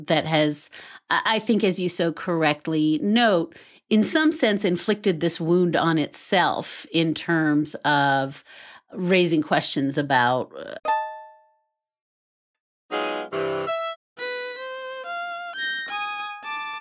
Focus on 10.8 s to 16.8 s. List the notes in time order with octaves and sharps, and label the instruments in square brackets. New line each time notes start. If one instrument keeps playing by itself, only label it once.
[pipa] D#5 A5
[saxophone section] F#3 G#3 B3 D#4 F4 G#4
G2 C3 E3
E5
[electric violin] B4 B6
C5
F5
G6 A#6
G#5 D#6
A5 D6